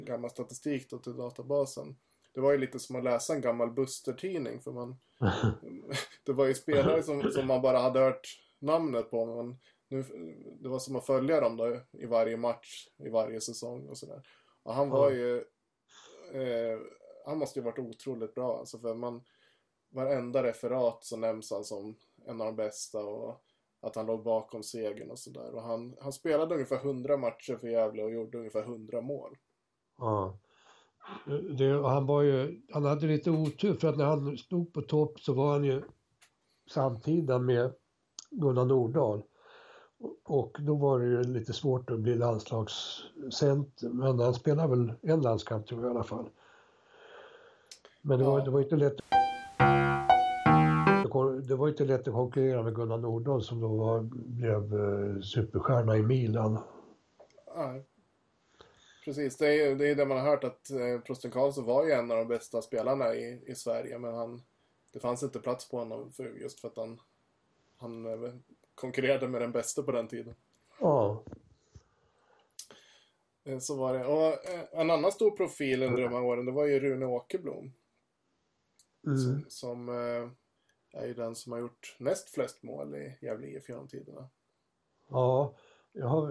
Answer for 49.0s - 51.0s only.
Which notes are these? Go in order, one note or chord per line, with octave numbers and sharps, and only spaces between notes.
G5
C#2
F#5
D#2
G3